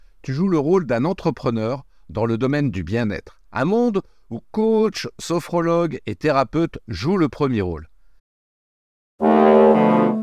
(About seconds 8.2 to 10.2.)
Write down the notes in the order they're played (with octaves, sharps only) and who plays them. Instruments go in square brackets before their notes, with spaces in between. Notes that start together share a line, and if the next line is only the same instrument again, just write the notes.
[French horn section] D#2 [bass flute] A3
[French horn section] B2 D3 F3